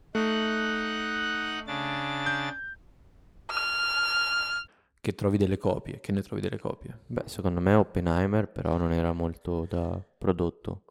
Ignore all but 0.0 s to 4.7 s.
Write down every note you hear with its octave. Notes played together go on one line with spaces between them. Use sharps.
A3 D#4 F#5 F#6
C#3 D4 A6
G6
F6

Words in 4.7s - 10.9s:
che trovi delle copie, che ne trovi delle copie. Beh, secondo me Oppenheimer però non era molto da prodotto.